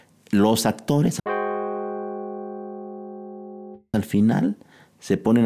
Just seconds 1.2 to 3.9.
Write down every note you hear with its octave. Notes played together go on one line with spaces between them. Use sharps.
G#3 F#4 G#4 C5 G5